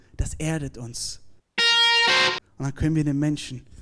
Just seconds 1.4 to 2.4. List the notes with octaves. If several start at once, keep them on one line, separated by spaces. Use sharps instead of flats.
A#4
F#4 C5